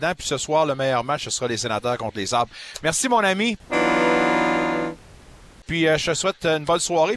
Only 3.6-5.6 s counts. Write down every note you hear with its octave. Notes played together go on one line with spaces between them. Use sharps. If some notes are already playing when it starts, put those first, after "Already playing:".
E3 F#3 B3 D4 D#4 F4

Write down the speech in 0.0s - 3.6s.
dent. Puis ce soir, le meilleur match, ce sera les sénateurs contre les Sabres. Merci, mon ami.